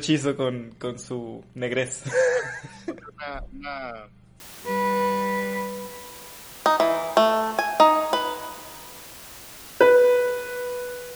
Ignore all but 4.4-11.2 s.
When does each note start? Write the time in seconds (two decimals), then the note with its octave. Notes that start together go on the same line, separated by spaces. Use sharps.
4.64 G3 B4
6.66 D#4
6.80 E3
7.17 A3
7.59 G#5
7.80 D#4
8.13 B4
9.81 B4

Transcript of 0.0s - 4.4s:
hechizo con, con su negrez. Una, una,